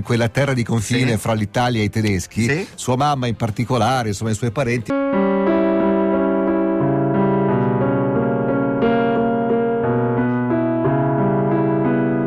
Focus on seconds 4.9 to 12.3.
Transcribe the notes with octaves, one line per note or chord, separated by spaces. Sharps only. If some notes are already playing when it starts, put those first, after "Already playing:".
Already playing: C#4
G3
E4
G3
C#4
E4
C#3
G3
B2
C#4
A#3
C#4
A#3
A#3
A#3
B2
B3
E4
C#3
G3
E4
B3